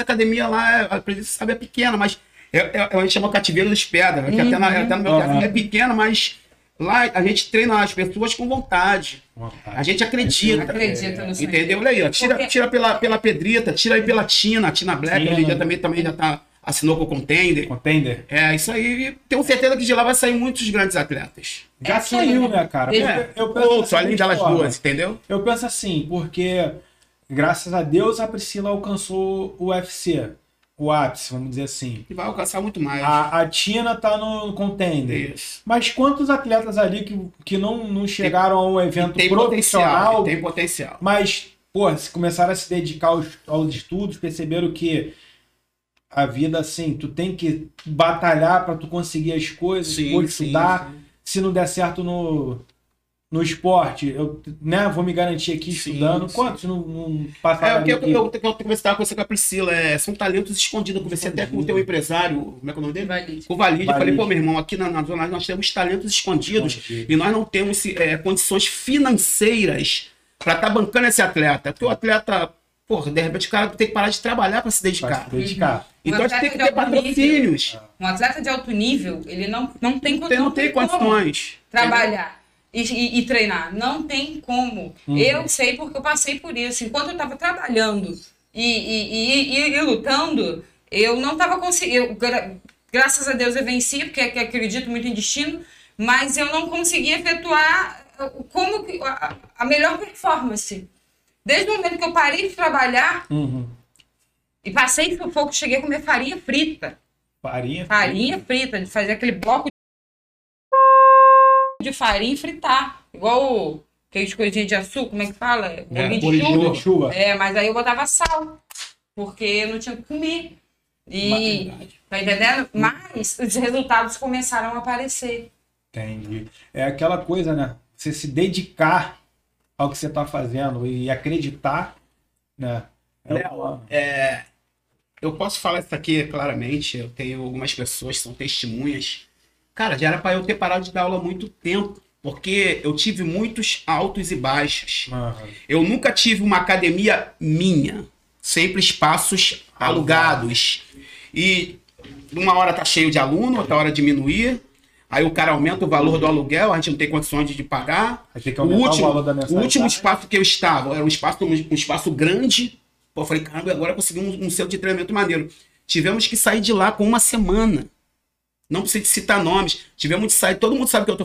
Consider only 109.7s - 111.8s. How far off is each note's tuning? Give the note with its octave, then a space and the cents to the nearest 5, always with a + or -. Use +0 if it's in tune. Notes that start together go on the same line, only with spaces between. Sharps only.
C5 +30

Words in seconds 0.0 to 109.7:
academia lá, a presença sabe, é pequena, mas é, é, a gente chama cativeiro dos pedras, que até, na, até no meu Uhum. caso é pequena, mas lá a gente treina as pessoas com vontade. A gente acredita. Acredita no. Entendeu? Olha aí, ó, tira, Porque- tira pela, pela Pedrita, tira aí pela Tina, a Tina Black, Tina. ele já também, também já tá, assinou com o Contender. Contender? É, isso aí, e tenho certeza que de lá vai sair muitos grandes atletas. Já É, saiu, né, cara? Porque eu penso Outros, da além delas forma. duas, entendeu? Eu penso assim, porque graças a Deus a Priscila alcançou o UFC, o ápice, vamos dizer assim. E vai alcançar muito mais. A, a Tina tá no contender. Isso. Mas quantos atletas ali que, que não, não chegaram a um evento Tem potencial, profissional, tem potencial. mas, pô, se começaram a se dedicar aos, aos estudos, perceberam que a vida, assim, tu tem que batalhar para tu conseguir as coisas, vou estudar. Se não der certo no, no esporte, eu né, vou me garantir aqui Sim, estudando. sim. Quantos não, não É, passaram o que eu, eu, eu, eu conversava com você com a Priscila, é, são talentos escondidos. Eu conversei até com o teu empresário, como é que é o nome dele? Valide. Com o Valide. Eu falei, Valide. pô, meu irmão, aqui na, na zona nós temos talentos escondidos Escondido. e nós não temos é, condições financeiras para estar bancando esse atleta. Porque o atleta, porra, de repente o cara tem que parar de trabalhar para se Pra dedicar. se dedicar. Então Um a gente tem que ter nível. patrocínios. Um atleta de alto nível, ele não, não tem, Não tem, não tem condições. trabalhar e, e- e treinar. Não tem como. Uhum. Eu sei porque eu passei por isso. Enquanto eu estava trabalhando e, e- lutando, eu não estava conseguindo. gra- Graças a Deus eu venci, porque que acredito muito em destino, mas eu não conseguia efetuar como a, a melhor performance. Desde o momento que eu parei de trabalhar Uhum. e passei sufoco, cheguei a comer farinha frita. Farinha. Farinha frita, de fazer aquele bloco